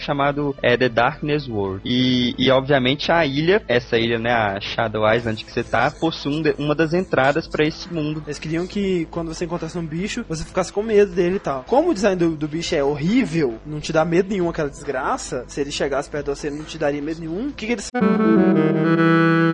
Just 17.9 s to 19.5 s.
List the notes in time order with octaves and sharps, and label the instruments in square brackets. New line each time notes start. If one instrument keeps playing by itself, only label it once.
[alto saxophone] B3
[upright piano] G3 [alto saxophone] A3
[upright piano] G3
[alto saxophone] A3
[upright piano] E3 E4
[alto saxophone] F#3 [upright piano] G3
[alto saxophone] D#3
D#3
E3
E3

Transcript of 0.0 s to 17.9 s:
Chamado é, The Darkness World. E, e, obviamente, a ilha, essa ilha, né, a Shadow Island que você tá, possui um de- uma das entradas pra esse mundo. Eles queriam que quando você encontrasse um bicho, você ficasse com medo dele e tal. Como o design do, do bicho é horrível, não te dá medo nenhum aquela desgraça, se ele chegasse perto de você não te daria medo nenhum, o que, que eles